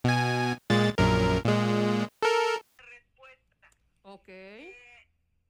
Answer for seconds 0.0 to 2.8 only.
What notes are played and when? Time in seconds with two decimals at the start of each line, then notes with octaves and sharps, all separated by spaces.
0.04 B2 G#5
0.70 A#2 G#3 A6
0.98 A#1 F#2 A#4
1.45 A#2 G#3
2.23 A4 A#4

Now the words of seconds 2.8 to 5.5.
respuesta. Ok. Eh,